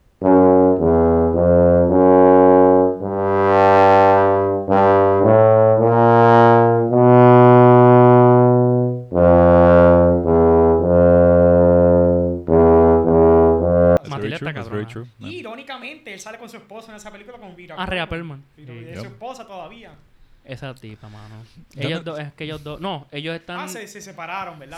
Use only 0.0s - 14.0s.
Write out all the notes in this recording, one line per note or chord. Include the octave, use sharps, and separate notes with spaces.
F#2
E2
F2
F#2
G2
G2
A2
A#2
B2
F2
E2
F2
E2
E2
F2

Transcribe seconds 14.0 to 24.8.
That's Matilda está cabrona. true. Y irónicamente, él sale con su esposa en esa película con Vira. Ah, Rhea Perlman. Sí. Es su esposa todavía. Esa tipa, mano. Ellos dos, es que ellos dos, no, ellos están, Ah, se, se separaron, ¿verdad?